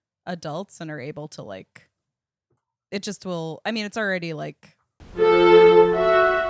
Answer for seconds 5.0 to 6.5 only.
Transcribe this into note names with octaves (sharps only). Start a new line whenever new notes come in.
F3 A4
F#4 E5